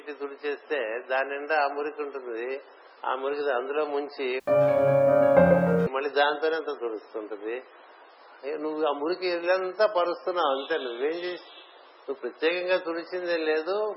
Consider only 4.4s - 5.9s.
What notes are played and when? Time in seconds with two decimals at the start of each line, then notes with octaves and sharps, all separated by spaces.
4.47 C#3 D5
4.68 C#5
4.77 C#3
4.87 C#5
5.07 C#3 D5
5.22 C#5
5.36 F2 C5
5.51 C5
5.66 A#4